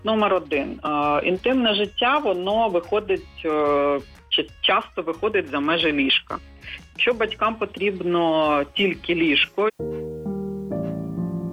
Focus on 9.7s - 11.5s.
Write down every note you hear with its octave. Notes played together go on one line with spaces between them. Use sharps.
D#2 A#4
G3
A1 D5
F3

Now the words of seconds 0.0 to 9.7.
номер один: інтимне життя, воно виходить е, часто виходить за межі ліжка. Якщо батькам потрібно тільки ліжко